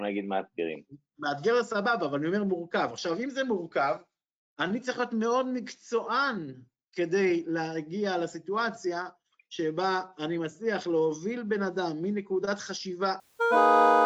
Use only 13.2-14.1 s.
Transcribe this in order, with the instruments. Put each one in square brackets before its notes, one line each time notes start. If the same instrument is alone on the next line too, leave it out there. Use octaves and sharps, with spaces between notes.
[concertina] A#4
A#3 D#4 G#4 B4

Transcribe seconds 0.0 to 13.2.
נגיד מאתגרים. מאתגר סבבה, אבל אני אומר מורכב. עכשיו, אם זה מורכב, אני צריך להיות מאוד מקצוען כדי להגיע לסיטואציה שבה אני מצליח להוביל בן אדם מנקודת חשיבה